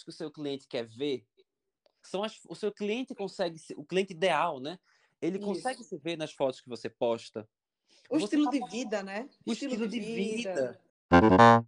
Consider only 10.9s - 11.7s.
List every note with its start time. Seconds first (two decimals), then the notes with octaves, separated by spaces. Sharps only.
11.13 F2
11.21 A2
11.30 F#2
11.38 A#2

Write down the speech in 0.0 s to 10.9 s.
que o seu cliente quer ver? São as, o seu cliente consegue, o cliente ideal, né? Ele Isso. consegue se ver nas fotos que você posta. O Você estilo tá... de vida, né? O estilo, estilo de, vida. vida.